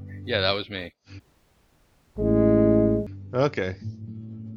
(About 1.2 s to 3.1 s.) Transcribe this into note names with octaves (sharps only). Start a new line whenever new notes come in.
A1 G#3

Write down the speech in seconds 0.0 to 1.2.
Yeah, that was me.